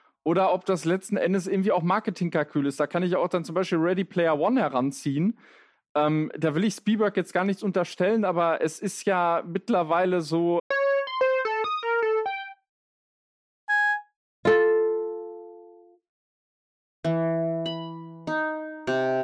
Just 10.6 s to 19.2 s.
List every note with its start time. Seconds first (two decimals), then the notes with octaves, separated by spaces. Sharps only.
10.70 C#5
11.07 C6
11.21 C5
11.45 A4
11.64 D#6
11.83 A#4
12.02 A4
12.26 G5
13.69 G#5
14.45 F4 A4
17.04 E3
17.66 B5
18.27 D#4
18.87 C3